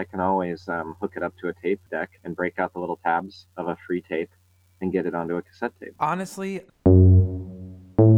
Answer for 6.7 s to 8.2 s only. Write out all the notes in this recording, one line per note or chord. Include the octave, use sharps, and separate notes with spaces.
F#2
A2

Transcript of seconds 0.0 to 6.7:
can always um, hook it up to a tape deck and break out the little tabs of a free tape and get it onto a cassette tape. Honestly,